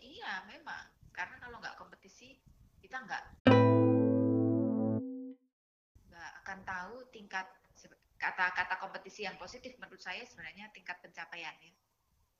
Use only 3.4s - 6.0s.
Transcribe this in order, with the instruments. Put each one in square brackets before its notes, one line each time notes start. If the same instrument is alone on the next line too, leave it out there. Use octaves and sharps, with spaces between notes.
[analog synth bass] A2 [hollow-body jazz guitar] C4 B4